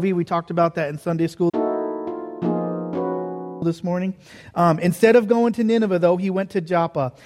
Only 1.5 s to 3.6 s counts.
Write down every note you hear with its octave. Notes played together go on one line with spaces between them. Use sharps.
A#3 D#4 E4 F#4 A4
F4
F3 A#3 B3 D#4 F4 G#4
C#4 F#4 B4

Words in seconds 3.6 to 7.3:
this morning. Um, instead of going to Nineveh, though, he went to Joppa